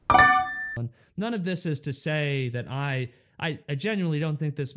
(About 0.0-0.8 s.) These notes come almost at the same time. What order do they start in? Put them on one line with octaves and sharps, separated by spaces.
D6 F#5 A6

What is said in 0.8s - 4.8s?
And none of this is to say that I, I, I genuinely don't think this